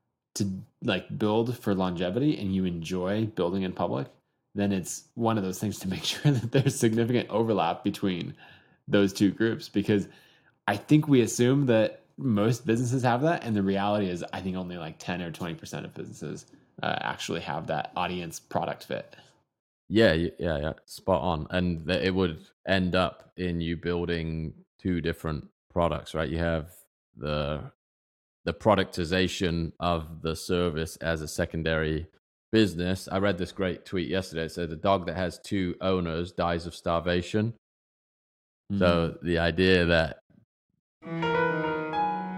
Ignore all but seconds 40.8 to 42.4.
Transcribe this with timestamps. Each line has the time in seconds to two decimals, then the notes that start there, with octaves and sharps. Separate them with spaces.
41.04 E3
41.22 A#4
41.35 B4
41.49 D#3
41.64 A#4
41.93 F#3 G#5